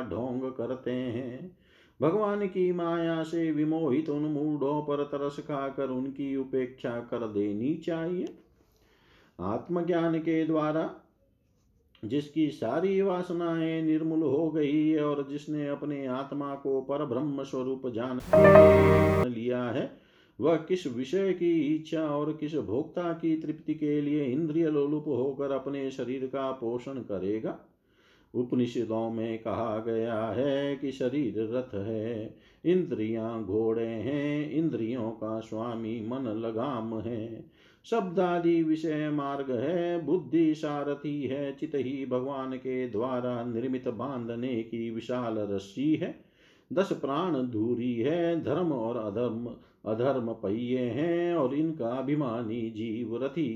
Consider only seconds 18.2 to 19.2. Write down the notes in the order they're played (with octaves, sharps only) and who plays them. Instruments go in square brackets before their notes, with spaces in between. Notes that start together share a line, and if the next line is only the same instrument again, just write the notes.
[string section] F#2 D#3 G3 [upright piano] D#5
[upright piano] D5
D#5